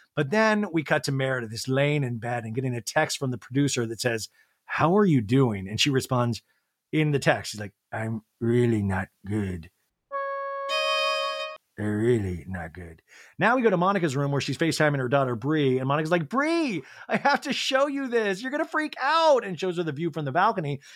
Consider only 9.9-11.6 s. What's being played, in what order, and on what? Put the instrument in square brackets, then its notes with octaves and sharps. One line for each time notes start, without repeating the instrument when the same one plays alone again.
[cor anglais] C#5
[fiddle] D#5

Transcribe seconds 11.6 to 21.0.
Really not good. Now we go to Monica's room where she's FaceTiming her daughter Bree, and Monica's like, Bree, I have to show you this. You're gonna freak out, and shows her the view from the balcony.